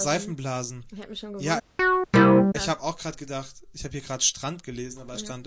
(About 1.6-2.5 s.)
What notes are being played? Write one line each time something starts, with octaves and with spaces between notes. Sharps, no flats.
F#4
C3 G3 A#3 E4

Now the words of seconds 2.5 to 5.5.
Ja, ich habe auch gerade gedacht, ich habe hier gerade Strand gelesen, aber es stand